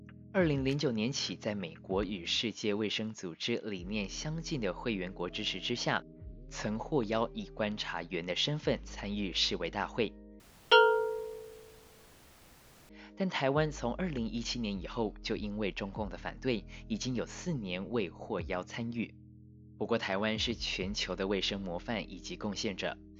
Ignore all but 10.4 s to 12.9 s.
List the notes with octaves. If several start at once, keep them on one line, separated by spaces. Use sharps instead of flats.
A4 B4 A#5 F6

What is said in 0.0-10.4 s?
二零零九年起，在美国与世界卫生组织理念相近的会员国支持之下，曾获邀以观察员的身份参与世卫大会。